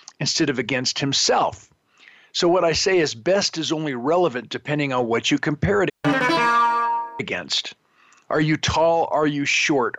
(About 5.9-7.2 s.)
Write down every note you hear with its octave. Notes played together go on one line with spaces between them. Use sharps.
C#3
C4
B3
E4
A#3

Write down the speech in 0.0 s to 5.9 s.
instead of against himself. So, what I say is best is only relevant depending on what you compare it